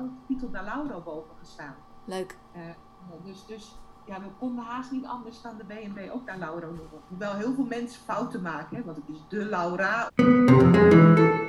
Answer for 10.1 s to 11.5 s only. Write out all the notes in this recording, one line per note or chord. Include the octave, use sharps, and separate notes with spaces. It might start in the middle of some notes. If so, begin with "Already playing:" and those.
B3
C3
F2
G#3
E3
A4